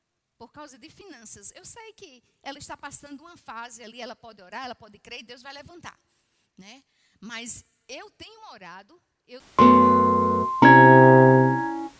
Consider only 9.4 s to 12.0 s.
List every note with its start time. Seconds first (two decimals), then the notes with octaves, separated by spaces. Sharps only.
9.59 F#2 A3 B3 C6
10.62 C3 C#4 E4 D5 A#5 G#6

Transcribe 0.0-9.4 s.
por causa de finanças. Eu sei que ela está passando uma fase ali, ela pode orar, ela pode crer e Deus vai levantar, né? Mas eu tenho orado, eu